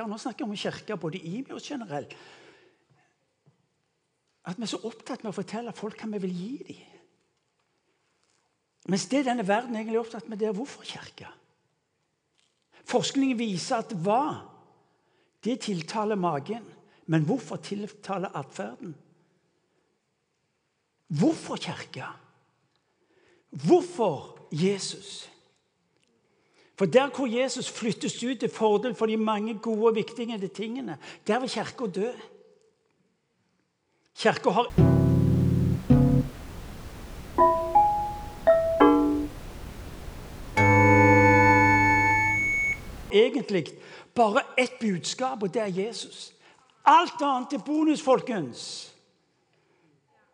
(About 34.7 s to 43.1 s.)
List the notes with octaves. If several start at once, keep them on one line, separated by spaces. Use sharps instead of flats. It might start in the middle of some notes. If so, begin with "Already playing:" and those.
F#2 C3 E3 F#3
F1 D#2 C#3 B3
F4 E5
G#5
E5 E6
D4 F#4 G#4 A#4 C#6
G#2 D4 B4 A5 C#7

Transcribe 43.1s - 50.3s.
egentlig bare ett budskap, og det er Jesus. Alt annet er bonus, folkens.